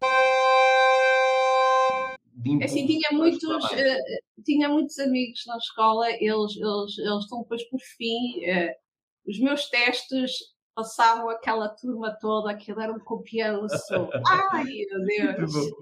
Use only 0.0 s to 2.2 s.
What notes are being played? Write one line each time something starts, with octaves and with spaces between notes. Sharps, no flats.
C5 G5